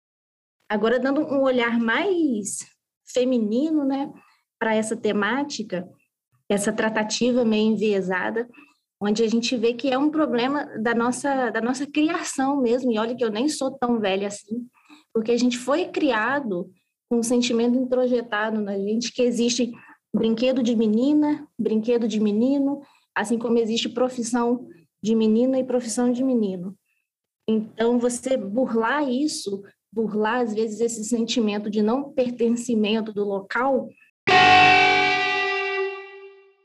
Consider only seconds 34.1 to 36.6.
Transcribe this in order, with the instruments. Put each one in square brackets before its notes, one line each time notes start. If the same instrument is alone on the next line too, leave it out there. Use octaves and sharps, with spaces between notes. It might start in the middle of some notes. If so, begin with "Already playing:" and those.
[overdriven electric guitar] G4 F#5